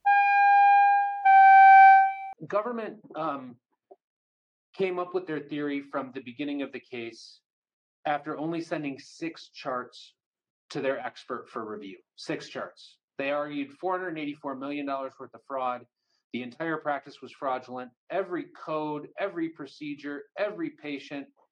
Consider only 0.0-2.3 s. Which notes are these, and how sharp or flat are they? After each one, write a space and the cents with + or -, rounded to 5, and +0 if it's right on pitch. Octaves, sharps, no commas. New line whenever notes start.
G5 +45
G5 -20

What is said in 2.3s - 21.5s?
Government um, came up with their theory from the beginning of the case after only sending six charts to their expert for review. Six charts. They argued $484 million worth of fraud. The entire practice was fraudulent. Every code, every procedure, every patient.